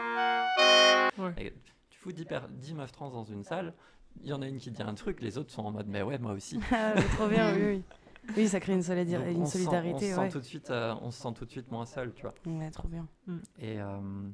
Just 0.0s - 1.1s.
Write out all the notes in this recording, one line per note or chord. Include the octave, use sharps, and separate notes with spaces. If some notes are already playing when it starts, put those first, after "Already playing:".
Already playing: A#3 F4
F#5
G#3 C4 F#4 D#5